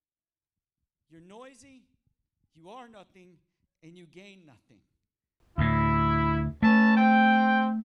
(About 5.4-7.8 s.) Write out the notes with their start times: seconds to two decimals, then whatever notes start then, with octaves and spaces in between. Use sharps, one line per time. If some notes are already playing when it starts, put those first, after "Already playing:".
5.58 D2 A2 E4
6.63 A3 C#4 B4 A5
6.97 C4 G5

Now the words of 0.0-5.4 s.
You're noisy, you are nothing, and you gain nothing.